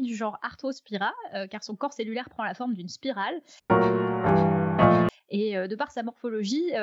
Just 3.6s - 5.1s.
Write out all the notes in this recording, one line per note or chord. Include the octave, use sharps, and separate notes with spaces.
A#2 F#3 A3 A#4
G2 E3 G3
A#2 F3 A3 D#5